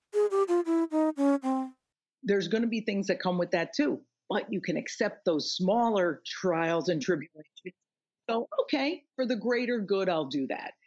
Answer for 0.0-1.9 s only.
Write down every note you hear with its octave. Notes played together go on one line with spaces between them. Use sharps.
G#4
G4
F4
E4
D#4
C#4
C4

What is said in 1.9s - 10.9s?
There's going to be things that come with that too, but you can accept those smaller trials and tribulations. So, okay, for the greater good, I'll do that.